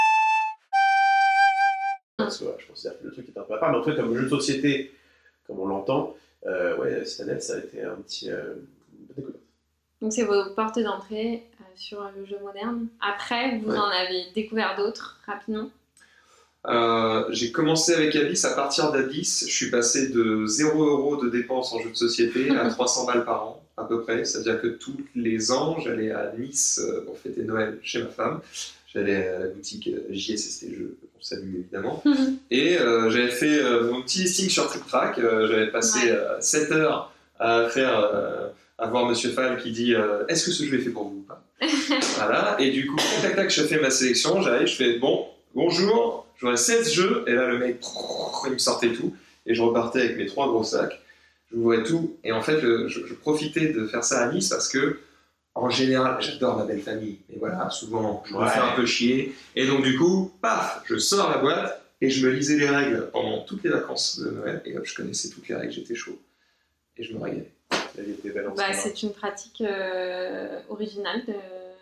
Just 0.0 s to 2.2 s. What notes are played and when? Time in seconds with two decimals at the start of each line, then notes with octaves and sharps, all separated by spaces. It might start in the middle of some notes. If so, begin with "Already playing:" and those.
Already playing: A5
0.73 G5